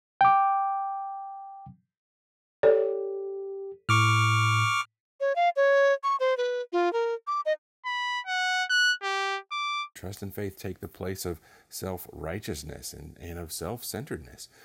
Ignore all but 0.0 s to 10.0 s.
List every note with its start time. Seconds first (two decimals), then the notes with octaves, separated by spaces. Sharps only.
0.21 G5 D6
2.63 G4 A4 C#5 D5
3.89 A2 C#6 D6 F6
5.20 C#5
5.36 F5
5.56 C#5
6.03 C#6
6.20 C5
6.37 B4
6.73 F4
6.93 A#4
7.27 D6
7.46 D#5
7.86 B5
8.27 F#5
8.70 F#6
9.03 G4
9.52 D6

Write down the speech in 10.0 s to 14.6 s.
Trust and faith take the place of self righteousness and, and of self centeredness.